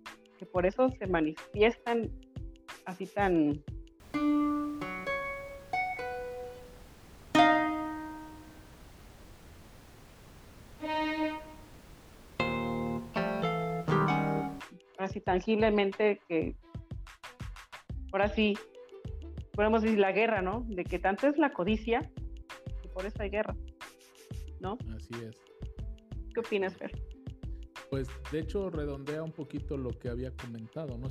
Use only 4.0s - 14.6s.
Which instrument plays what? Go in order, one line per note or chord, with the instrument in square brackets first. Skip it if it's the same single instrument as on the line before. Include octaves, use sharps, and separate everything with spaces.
[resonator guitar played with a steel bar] D4
F#3
C#5
F#5
B4
D#4 F5
[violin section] D#4
[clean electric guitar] D#2 A#2 C5
F3 G3 A3
E3 A4 F5
[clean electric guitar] B1 G4 [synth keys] D#3 G3 G#3
[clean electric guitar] C#4 F#5